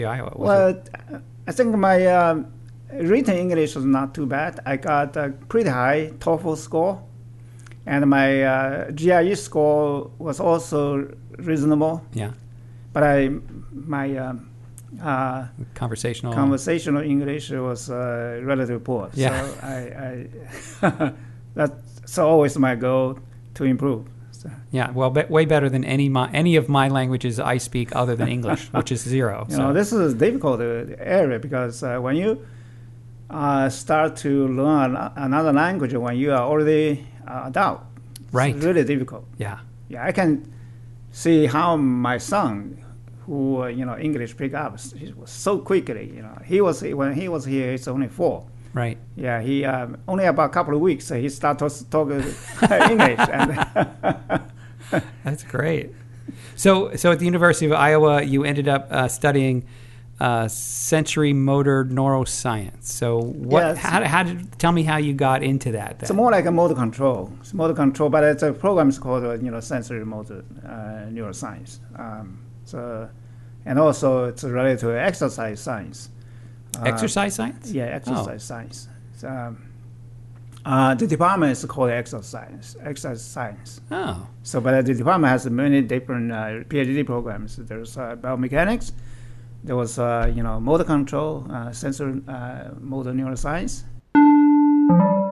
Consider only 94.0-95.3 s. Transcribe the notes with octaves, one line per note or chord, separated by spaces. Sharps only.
D4
F3
G3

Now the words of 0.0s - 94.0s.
of Iowa? Was well, it- I think my um, written English was not too bad. I got a pretty high TOEFL score, and my uh, GRE score was also reasonable. yeah, But I my um, uh, conversational. conversational English was uh, relatively poor. Yeah. So I, I that's always my goal to improve. Yeah, well, be, way better than any my, any of my languages I speak other than English, which is zero. you so know, this is a difficult uh, area because uh, when you uh, start to learn another language when you are already uh, adult, Right. it's really difficult. yeah, Yeah, I can see how my son, who uh, you know English pick up, so quickly. You know, he was when he was here, he's only four. Right. Yeah, he um, only about a couple of weeks he started to talk uh, English. And That's great. So, so at the University of Iowa, you ended up uh, studying uh, sensory motor neuroscience. So, what? Yes. How, how did tell me how you got into that? it's more like a motor control. It's motor control, but it's a program is called uh, you know sensory motor uh, neuroscience. Um, so, and also it's related to exercise science. Uh, Exercise science? Yeah, Oh. exercise science. So, um, uh, the department is called exercise science. Exercise science. Oh. So, but the department has many different uh, PhD programs. There's uh, biomechanics. There was, uh, you know, motor control, uh, sensor uh, motor neuroscience.